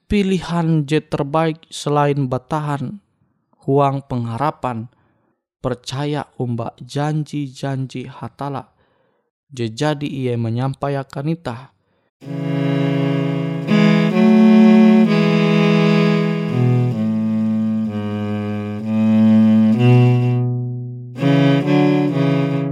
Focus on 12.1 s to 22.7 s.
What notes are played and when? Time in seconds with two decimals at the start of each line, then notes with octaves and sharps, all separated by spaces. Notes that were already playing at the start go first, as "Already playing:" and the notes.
12.26 C#3 E3
13.67 E3 G#3
14.14 F#3 A3
15.08 E3 G#3
16.49 B2
16.96 A2
17.90 G#2
18.84 A2
19.78 B2
21.19 C#3 E3
21.65 D3 F#3
22.13 C#3 E3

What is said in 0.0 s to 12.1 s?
pilihan je terbaik selain batahan huang pengharapan. Percaya umbak janji-janji hatala. Je jadi ia menyampaikan ita.